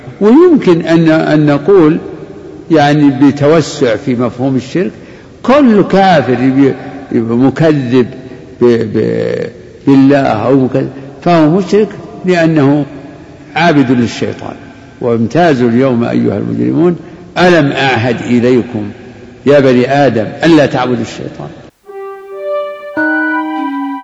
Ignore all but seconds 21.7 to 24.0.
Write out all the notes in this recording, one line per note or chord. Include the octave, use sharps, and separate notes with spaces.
G4
D5
D#4 G5 B5 F#6
C#4